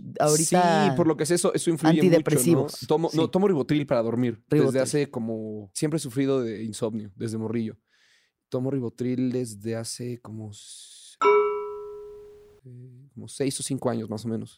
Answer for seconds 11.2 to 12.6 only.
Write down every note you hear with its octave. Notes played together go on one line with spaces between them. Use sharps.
G#4 B5 C6 E6